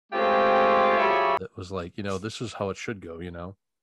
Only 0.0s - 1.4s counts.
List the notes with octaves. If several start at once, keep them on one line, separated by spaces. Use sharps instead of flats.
G#3 A3 C4 C#4 F4 G4
F#3 G3 F4 G#4 C#5 E5